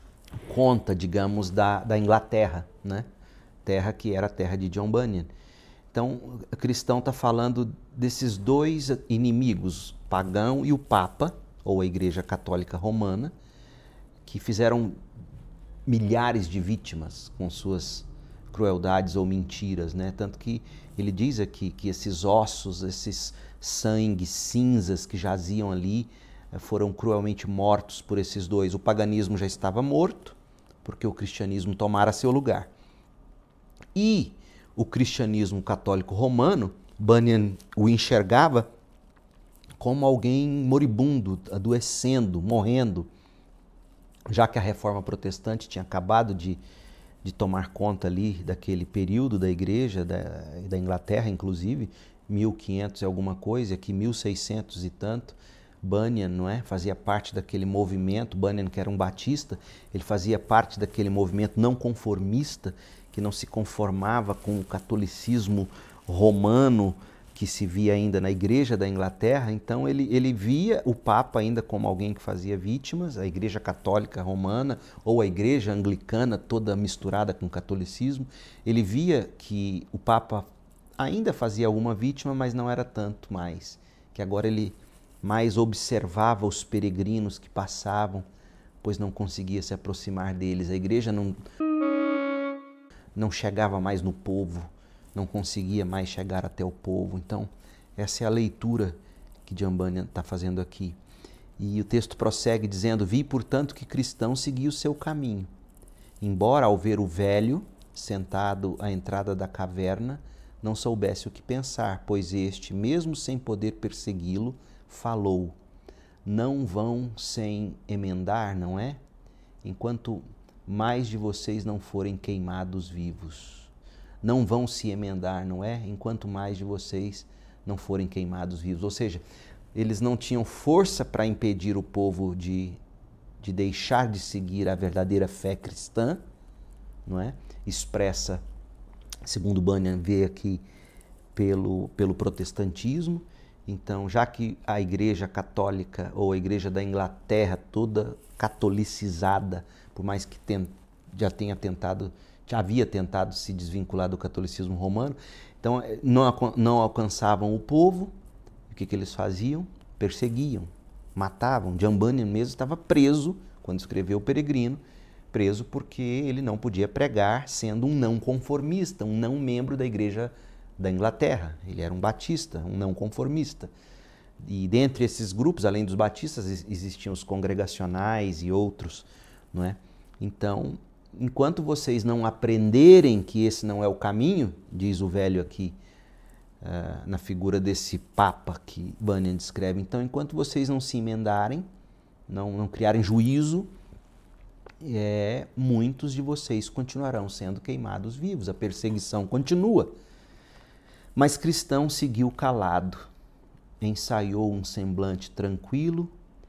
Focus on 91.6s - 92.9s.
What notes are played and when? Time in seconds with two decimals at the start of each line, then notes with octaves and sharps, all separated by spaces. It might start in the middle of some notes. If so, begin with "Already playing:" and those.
Already playing: D#4
91.81 C#4